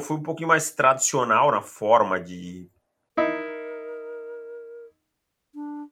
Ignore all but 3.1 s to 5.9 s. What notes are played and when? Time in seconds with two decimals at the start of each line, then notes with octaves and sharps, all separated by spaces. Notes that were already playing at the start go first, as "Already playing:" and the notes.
3.17 D#4 E4 A#4
5.55 D4